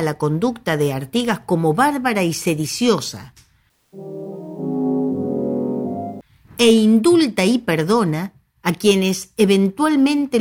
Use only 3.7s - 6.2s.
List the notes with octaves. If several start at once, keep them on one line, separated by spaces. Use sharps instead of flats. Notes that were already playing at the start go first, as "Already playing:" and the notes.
D#3 F3 G3
F3 D#4
D#3 F#3 C4 F#4 G#4
G2 C#3 F#3 G#3 B3
G#1 G3 C4 F5